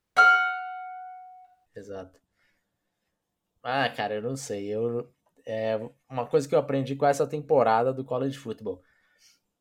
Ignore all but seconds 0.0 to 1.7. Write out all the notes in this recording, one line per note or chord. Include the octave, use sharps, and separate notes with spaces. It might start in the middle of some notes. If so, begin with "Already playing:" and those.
F#5 F6